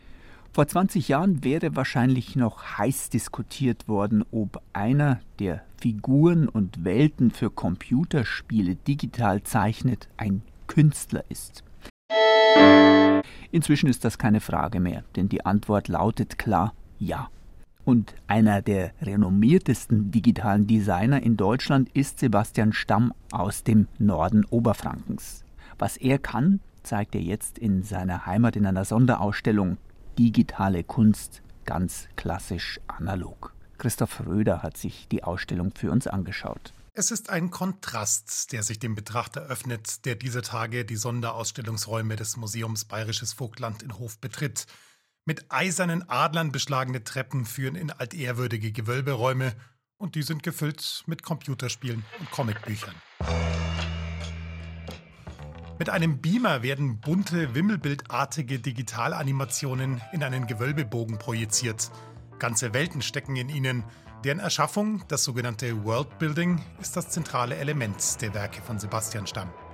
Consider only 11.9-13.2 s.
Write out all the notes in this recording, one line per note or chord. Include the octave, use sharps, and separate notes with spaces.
A4 E5
G2 D4